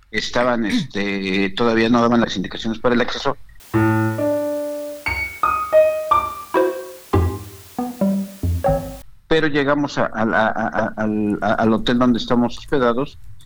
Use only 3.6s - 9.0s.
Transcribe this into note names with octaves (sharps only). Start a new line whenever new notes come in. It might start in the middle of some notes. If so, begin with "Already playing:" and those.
A2
D4
C#7
D#6
D#5
D6
E4 F#4 C5
F2 G#2 G4 G#5 C6
B3
G3
F2
G#1 C4 C#5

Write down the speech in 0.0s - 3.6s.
Estaban, este, todavía no daban las indicaciones para el acceso,